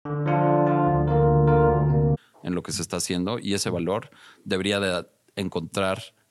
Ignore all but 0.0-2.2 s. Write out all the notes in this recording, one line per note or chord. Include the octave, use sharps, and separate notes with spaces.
D3
F3 D4 F4
D3
F3 D4 F4
D2
D3 A#3 F4 A#4
D2
D3 A#3 F4 A#4
D2
C3 A#3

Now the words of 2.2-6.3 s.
en lo que se está haciendo y ese valor debería de encontrar